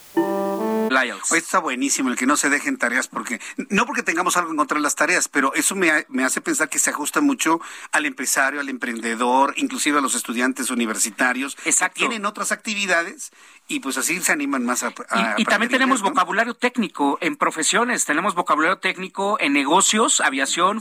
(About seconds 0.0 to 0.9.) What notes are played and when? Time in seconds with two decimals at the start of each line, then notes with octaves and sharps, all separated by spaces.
0.16 G3 E4
0.58 A3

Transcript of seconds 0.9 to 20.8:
el IELTS. Está buenísimo el que no se dejen tareas, porque no porque tengamos algo en contra de las tareas, pero eso me, ha- me hace pensar que se ajusta mucho al empresario, al emprendedor, inclusive a los estudiantes universitarios, Exacto. que tienen otras actividades y pues así se animan más a, a Y, también tenemos vocabulario técnico en profesiones, tenemos vocabulario técnico en negocios, aviación,